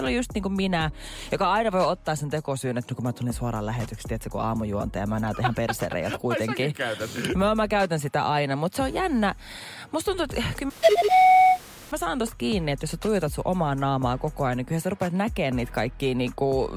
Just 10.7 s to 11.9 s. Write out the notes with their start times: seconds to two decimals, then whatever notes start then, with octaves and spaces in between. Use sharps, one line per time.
10.83 E5
10.90 G#4
10.96 F5
11.03 G#4
11.10 F#5